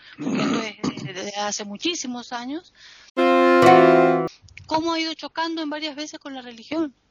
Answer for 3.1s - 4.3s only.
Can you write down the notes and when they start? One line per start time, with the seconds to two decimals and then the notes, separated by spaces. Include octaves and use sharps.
3.18 C4 F4
3.62 E3 F#4